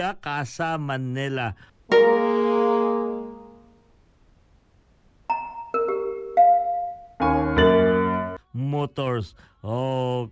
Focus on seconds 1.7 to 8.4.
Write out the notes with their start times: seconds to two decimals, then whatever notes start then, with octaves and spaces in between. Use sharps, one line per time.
1.92 G#3 A#3 A#4
5.30 A#5
5.74 A#4
5.88 G4
6.37 F5
7.20 D#2 C#4 G#5 C#6
7.56 F#2 A#3 A6 F#7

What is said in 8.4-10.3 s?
Motors. Oh,